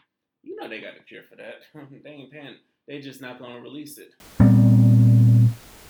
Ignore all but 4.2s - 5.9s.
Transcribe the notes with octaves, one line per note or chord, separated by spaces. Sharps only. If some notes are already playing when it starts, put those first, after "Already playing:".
A#2 G3 B3 C4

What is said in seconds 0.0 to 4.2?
You know they got a cure for that. they ain't paying. They just not gonna release it.